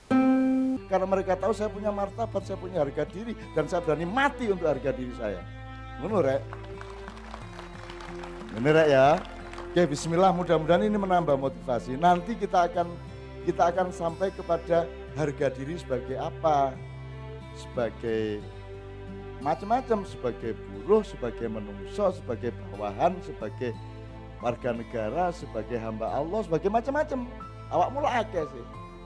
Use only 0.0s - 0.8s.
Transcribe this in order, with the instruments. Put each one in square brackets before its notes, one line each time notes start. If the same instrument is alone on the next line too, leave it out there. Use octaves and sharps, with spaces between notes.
[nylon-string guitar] C4